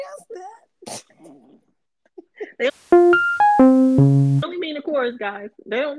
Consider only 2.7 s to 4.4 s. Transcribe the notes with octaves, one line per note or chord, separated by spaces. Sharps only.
F4
F6
G#5
C4
C#3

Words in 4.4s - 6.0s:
only mean the chorus, guys. They don't